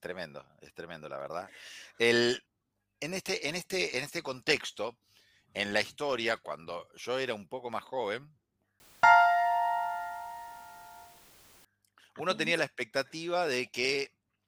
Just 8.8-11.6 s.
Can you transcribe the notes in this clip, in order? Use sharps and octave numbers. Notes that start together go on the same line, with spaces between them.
F5 A5 A#5 F6 C7